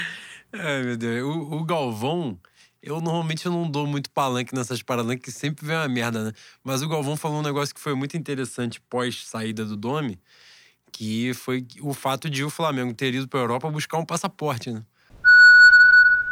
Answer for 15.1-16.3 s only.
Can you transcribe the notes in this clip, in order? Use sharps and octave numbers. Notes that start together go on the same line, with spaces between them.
F#6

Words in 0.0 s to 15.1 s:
Ai, meu Deus. O, o Galvão, eu normalmente não dou muito palanque nessas paradas, que sempre vem uma merda, né? Mas o Galvão falou um negócio que foi muito interessante pós saída do Dome, que foi o fato de o Flamengo ter ido para Europa buscar um passaporte, né?